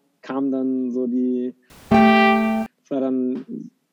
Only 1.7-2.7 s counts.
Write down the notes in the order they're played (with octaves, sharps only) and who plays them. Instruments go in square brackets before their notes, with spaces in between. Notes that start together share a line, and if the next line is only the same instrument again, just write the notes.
[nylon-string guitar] A3 G5 [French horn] G4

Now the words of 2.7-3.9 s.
es war dann